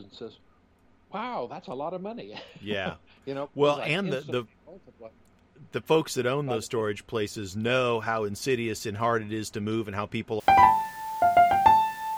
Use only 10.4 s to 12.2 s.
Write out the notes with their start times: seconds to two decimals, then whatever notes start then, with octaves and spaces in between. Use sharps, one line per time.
10.48 G5
10.57 B5
10.63 A5
11.22 F5
11.37 F5
11.51 G5
11.66 A5